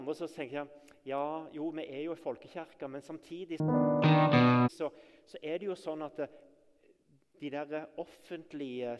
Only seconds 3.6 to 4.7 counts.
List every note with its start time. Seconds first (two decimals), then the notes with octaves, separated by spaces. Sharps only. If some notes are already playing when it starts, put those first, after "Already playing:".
Already playing: D#3
3.68 B3
3.74 D4
4.03 D#3 D4
4.33 B2 B3